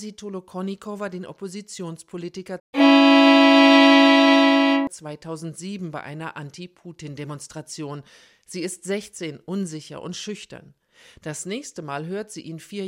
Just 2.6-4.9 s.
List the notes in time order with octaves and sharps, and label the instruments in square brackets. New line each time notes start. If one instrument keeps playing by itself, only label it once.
[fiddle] C#4 E4